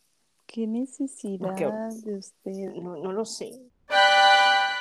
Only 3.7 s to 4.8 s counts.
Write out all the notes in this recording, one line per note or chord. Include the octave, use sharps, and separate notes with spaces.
D5 G5 B5 F#6 B6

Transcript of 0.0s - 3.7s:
¿Qué necesidad Porque- de usted? No, no lo sé,